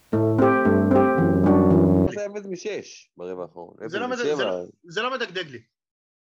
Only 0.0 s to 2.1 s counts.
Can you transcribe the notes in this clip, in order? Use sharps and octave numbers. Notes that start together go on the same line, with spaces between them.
A2 A3
C4 G4
G2 A3
C4 G4
F#2 E3
G3 D4 F#4
E3